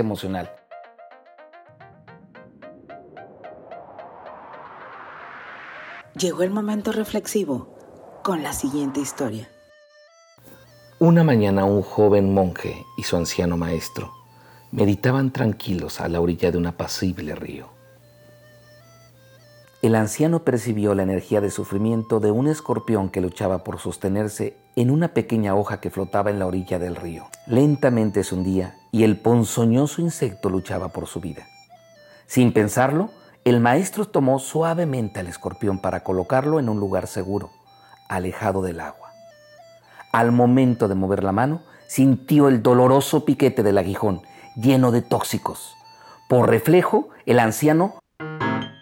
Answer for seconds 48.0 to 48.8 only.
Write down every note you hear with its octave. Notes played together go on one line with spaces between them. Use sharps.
D#3
A2 C3 D#3 C4 A#5 G#6
G7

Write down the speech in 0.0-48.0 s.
emocional. Llegó el momento reflexivo con la siguiente historia. Una mañana un joven monje y su anciano maestro meditaban tranquilos a la orilla de un apacible río. El anciano percibió la energía de sufrimiento de un escorpión que luchaba por sostenerse en una pequeña hoja que flotaba en la orilla del río. Lentamente se hundía y el ponzoñoso insecto luchaba por su vida. Sin pensarlo, el maestro tomó suavemente al escorpión para colocarlo en un lugar seguro alejado del agua. Al momento de mover la mano, sintió el doloroso piquete del aguijón, lleno de tóxicos. Por reflejo, el anciano